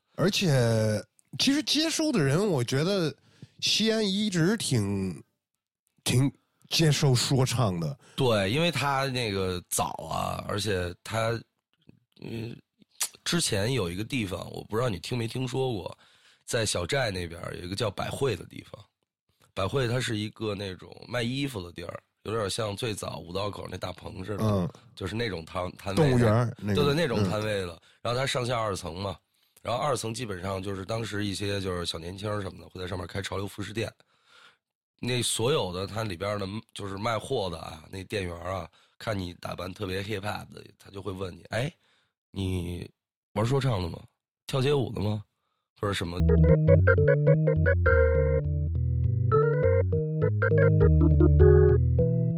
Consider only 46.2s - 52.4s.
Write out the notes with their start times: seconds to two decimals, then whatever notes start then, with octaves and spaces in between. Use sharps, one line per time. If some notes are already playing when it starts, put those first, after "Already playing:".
Already playing: D#2 E3
46.29 G#4 A#4
46.38 D#3
46.44 B4
46.49 A#4 C5
46.68 F#2 B4 C#5
46.87 A#4 C5
46.98 D3
47.08 B4 C#5
47.27 D#3 B4 C#5
47.47 A#4 C5
47.56 F2
47.66 B4 C#5
47.86 D#2 A#4 C5
48.15 D3
48.45 E2
48.75 B2
49.04 G2
49.32 D3 A4
49.43 A#4
49.54 B4
49.63 F#2 A#4 C5
49.93 D#3
50.22 G#2 A4 B4
50.42 A#4 C5
50.51 D#3
50.58 C#5
50.62 A#4 C5
50.81 D#2 G#4 A#4
51.01 D4 E4
51.11 D3
51.20 D#4 F4
51.40 E2 F#4 G#4
51.69 B2
51.99 E3